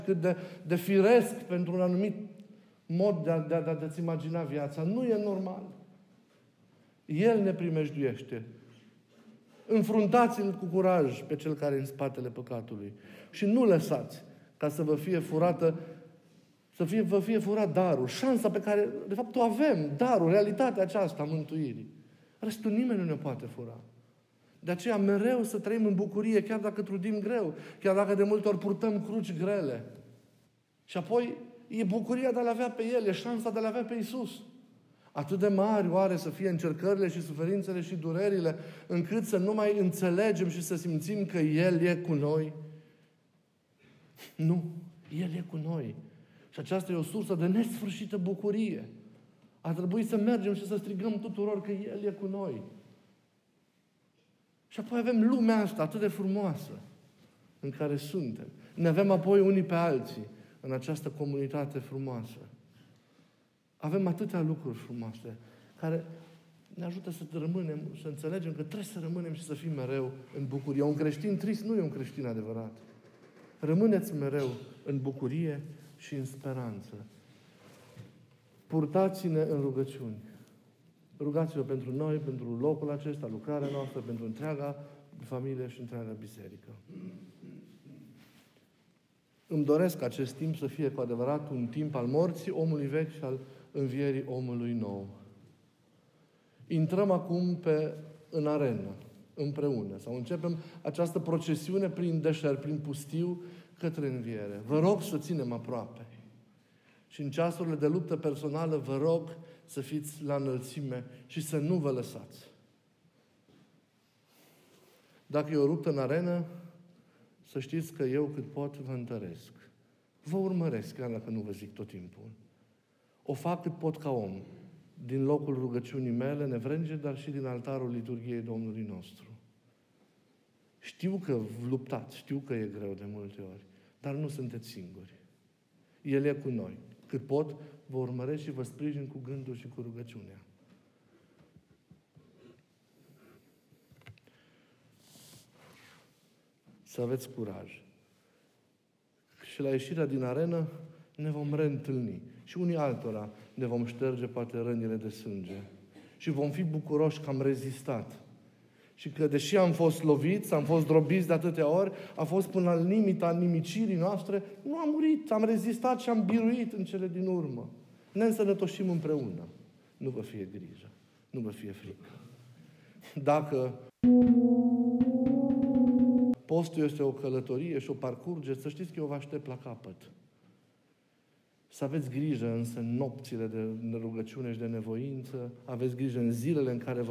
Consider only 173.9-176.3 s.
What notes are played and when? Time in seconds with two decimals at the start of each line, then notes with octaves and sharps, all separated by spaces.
174.04 B3
174.22 B3
174.27 A#3
175.01 C4
175.26 C#4
175.50 C#4
175.62 C4
175.75 B3
175.87 C4
175.99 B3
176.18 C4